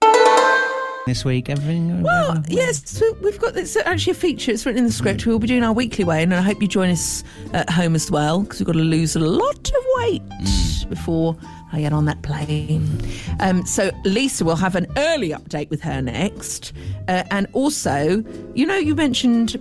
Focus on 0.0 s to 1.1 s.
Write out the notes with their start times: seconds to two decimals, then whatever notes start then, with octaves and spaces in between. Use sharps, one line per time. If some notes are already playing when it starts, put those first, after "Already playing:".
0.02 A4
0.14 B4
0.25 A3
0.37 C5